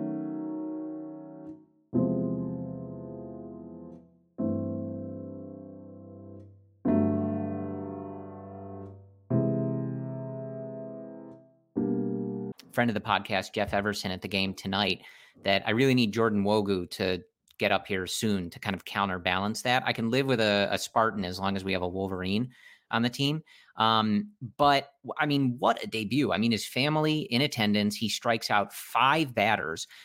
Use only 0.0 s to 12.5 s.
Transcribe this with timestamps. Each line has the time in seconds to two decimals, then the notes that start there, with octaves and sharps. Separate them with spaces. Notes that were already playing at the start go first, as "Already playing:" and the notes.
Already playing: D#3 F#3 A3 C#4
1.93 E2 C3 F3 G#3 C4
4.38 G2 E3 A3 C4
6.85 G2 D3 F#3 A3
9.30 C3 E3 G#3
11.76 B2 G3 A#3 D4